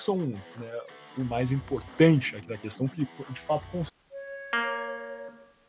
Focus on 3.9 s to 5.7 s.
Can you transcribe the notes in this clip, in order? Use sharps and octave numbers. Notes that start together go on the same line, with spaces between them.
C#5
A#3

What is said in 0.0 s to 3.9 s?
que são né, o mais importante aqui da questão, que de fato